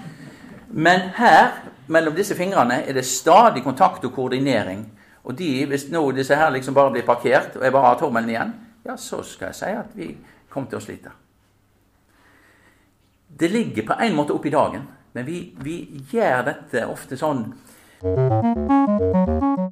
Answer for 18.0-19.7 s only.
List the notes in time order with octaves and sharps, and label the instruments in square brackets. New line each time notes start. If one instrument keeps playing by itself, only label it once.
[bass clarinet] F#2
C3
A2
A#3
D2
C#4
G#3
F#2
F#3
D#2
C#4
F#3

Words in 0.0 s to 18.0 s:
Men her, mellom disse fingrene, er det stadig kontakt og koordinering. Og de, hvis nå disse her liksom bare blir parkert, og jeg bare har tommelen igjen, ja, så skal jeg si at vi kommer til å slite. Det ligger på en måte opp i dagen. Men vi, vi, gjør dette ofte sånn